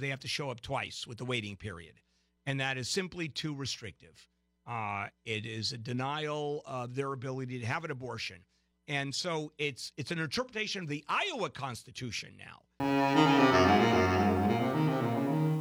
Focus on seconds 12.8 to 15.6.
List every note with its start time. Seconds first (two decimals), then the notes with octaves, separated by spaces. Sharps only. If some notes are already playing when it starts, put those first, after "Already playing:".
Already playing: C#3
13.15 D#3
13.26 C#3
13.38 C3
13.52 F#2
13.65 G#2
13.79 A#2
13.92 F#2
14.07 F#2
14.17 G#2
14.27 F#2
14.37 G#2
14.47 A#2
14.61 C3
14.74 D#3
14.88 C3
15.01 A#2
15.15 C#3
15.28 D#3